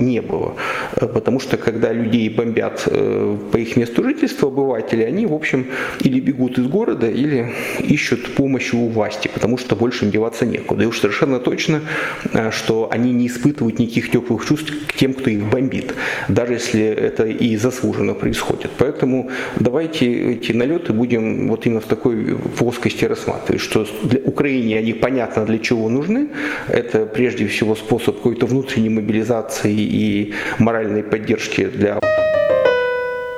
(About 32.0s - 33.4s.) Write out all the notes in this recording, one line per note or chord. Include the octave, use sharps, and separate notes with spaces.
D#5
D#5
D5
C5
B4